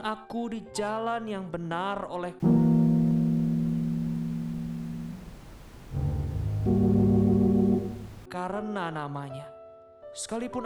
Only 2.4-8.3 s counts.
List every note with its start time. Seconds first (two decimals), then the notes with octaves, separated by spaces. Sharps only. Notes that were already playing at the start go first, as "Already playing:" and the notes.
2.43 E3 F#3 A#3
5.92 F#1 D2
6.24 G#1 C#2
6.66 G3 A#3 F#4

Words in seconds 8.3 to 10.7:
karena namanya. Sekalipun